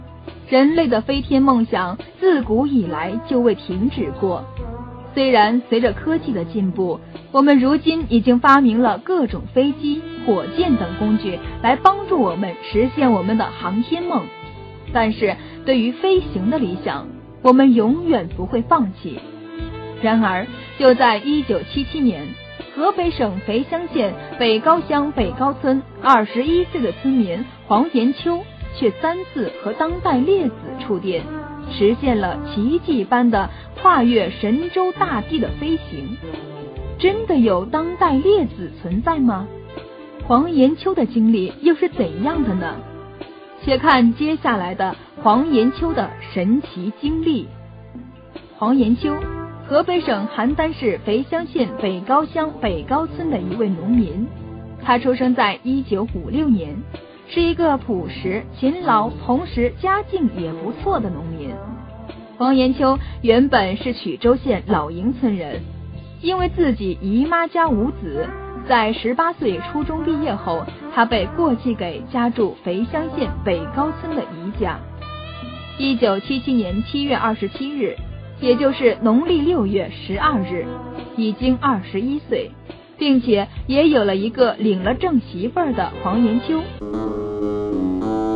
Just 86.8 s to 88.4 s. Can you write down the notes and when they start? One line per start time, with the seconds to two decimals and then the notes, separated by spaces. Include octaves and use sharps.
86.81 G#2
86.93 A2
87.06 G#2
87.41 G#2
87.72 F#2
88.01 A2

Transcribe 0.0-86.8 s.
人类的飞天梦想自古以来就未停止过。虽然随着科技的进步，我们如今已经发明了各种飞机、火箭等工具来帮助我们实现我们的航天梦，但是对于飞行的理想，我们永远不会放弃。然而，就在一九七七年，河北省肥乡县北高乡北高村二十一岁的村民黄延秋，却三次和当代列子触电，实现了奇迹般的跨越神州大地的飞行。真的有当代列子存在吗？黄延秋的经历又是怎样的呢？且看接下来的黄延秋的神奇经历。黄延秋。河北省邯郸市肥乡县北高乡北高村的一位农民，他出生在一九五六年，是一个朴实勤劳，同时家境也不错的农民。黄延秋原本是曲周县老营村人，因为自己姨妈家无子，在十八岁初中毕业后，他被过继给家住肥乡县北高村的姨家。一九七七年七月二十七日。也就是农历六月十二日，已经二十一岁，并且也有了一个领了正媳妇儿的黄延秋，